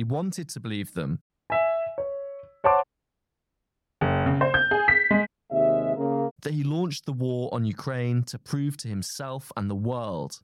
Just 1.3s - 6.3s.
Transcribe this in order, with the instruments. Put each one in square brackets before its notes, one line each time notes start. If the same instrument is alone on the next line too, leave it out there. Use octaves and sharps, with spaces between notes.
[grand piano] E5 G#5
C#5
C5 C#5 F#5 A5 C6 D6
[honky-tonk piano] F#1
C#3
C5
G6
G#4
B6
G#3
[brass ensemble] D#2 C3 G#3 E5
C#3 A#3